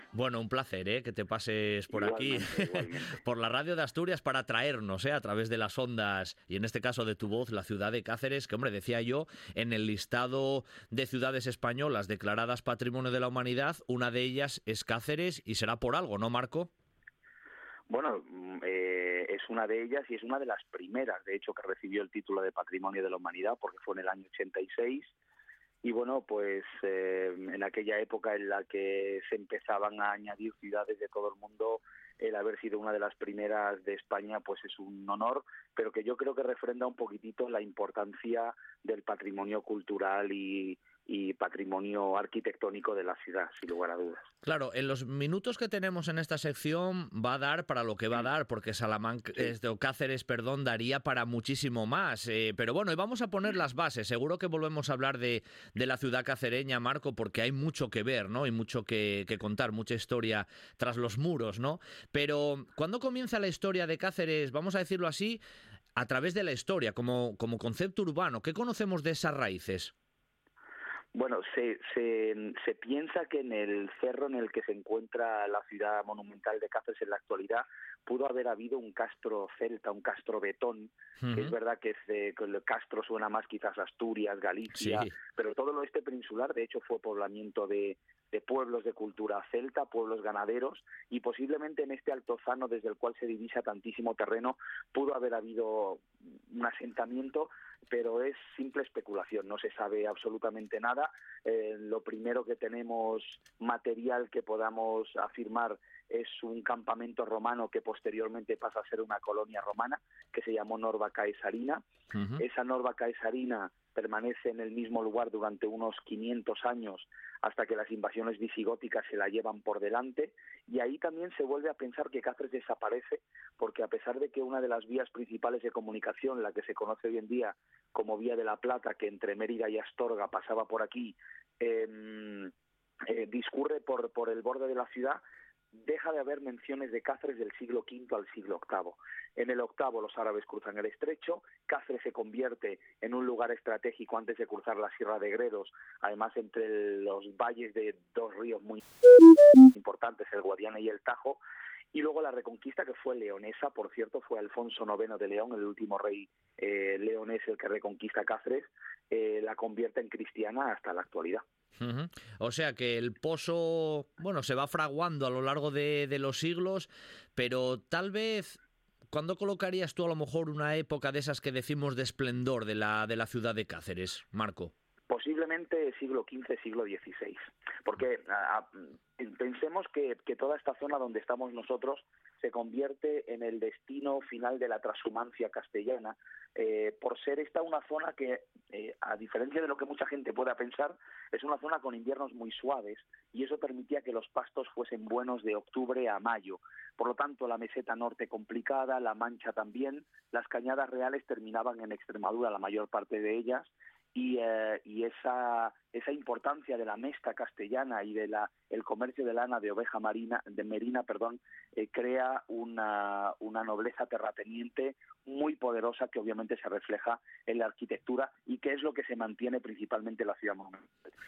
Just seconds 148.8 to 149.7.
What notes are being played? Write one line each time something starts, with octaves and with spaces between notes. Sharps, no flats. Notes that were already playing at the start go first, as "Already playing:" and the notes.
B4
E4
D5
C4